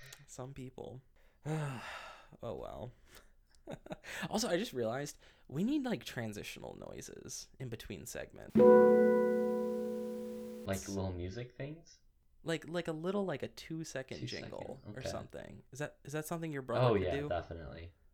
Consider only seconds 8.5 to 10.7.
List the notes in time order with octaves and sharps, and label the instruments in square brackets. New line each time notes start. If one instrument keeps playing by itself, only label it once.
[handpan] A3 F#4 B4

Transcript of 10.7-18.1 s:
Like little music things? Like like a little like a two second Two jingle second, or something is that is that something your brother Oh yeah, do definitely.